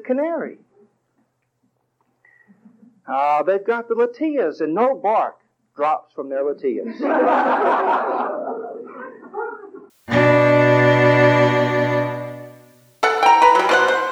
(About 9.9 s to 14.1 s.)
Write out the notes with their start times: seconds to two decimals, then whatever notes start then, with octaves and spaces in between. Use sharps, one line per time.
10.08 B2 D4
13.03 A4 F#5
13.23 G5 A#5
13.42 B4 A#5
13.55 F#3 G3
13.69 B2 C5 F#5
13.88 C5